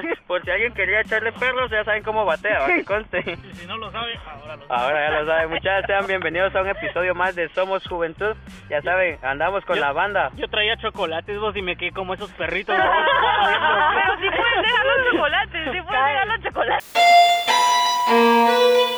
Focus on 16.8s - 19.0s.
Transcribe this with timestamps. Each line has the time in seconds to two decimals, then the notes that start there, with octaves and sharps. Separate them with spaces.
16.95 F5
17.48 B5
18.06 A#3
18.47 B4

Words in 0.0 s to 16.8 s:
Por si alguien quería echarle perros, ya saben cómo batea, que conste. Si no lo sabe, ahora lo Ahora ya lo saben, muchachos. Sean bienvenidos a un episodio más de Somos Juventud. Ya saben, andamos con Yo- la banda. Yo traía chocolates vos y me quedé como esos perritos. Pero sí puedes dejar los chocolates, sí puedes dejar los chocolates.